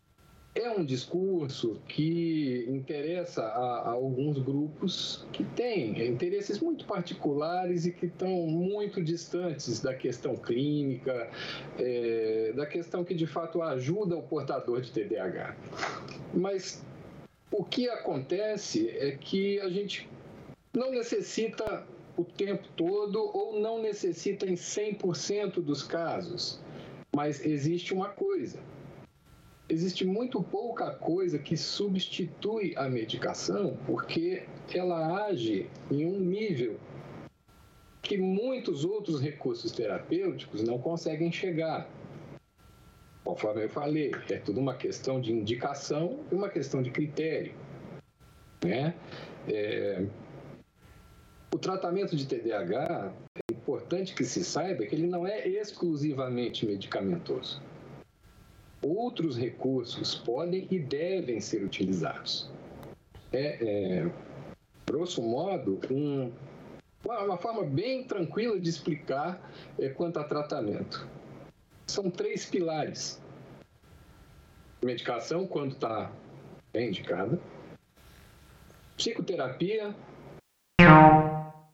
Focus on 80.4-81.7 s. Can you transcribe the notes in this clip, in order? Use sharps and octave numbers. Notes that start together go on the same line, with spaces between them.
F3
D#3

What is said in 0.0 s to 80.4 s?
é um discurso que interessa a, a, alguns grupos que têm interesses muito particulares e que estão muito distantes da questão clínica, é, da questão que de fato ajuda o portador de TDAH. Mas O que acontece é que a gente não necessita o tempo todo ou não necessita em 100% dos casos. Mas existe uma coisa: existe muito pouca coisa que substitui a medicação, porque ela age em um nível que muitos outros recursos terapêuticos não conseguem chegar. Conforme eu falei, é tudo uma questão de indicação e uma questão de critério. Né? É... O tratamento de TDAH, é importante que se saiba que ele não é exclusivamente medicamentoso. Outros recursos podem e devem ser utilizados. É, é grosso modo, um, uma forma bem tranquila de explicar é, quanto a tratamento são três pilares. Medicação, quando está bem indicada, psicoterapia,